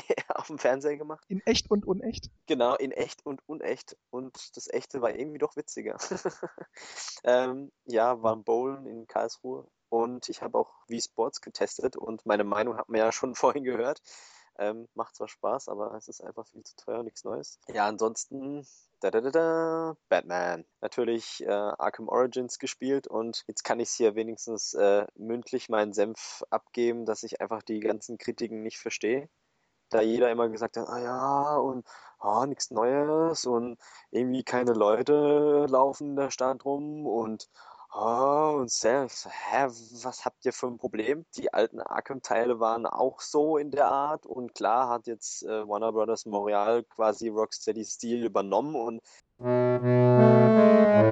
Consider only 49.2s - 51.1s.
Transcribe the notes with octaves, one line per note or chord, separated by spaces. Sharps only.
B2
B2
A3
G#3
A2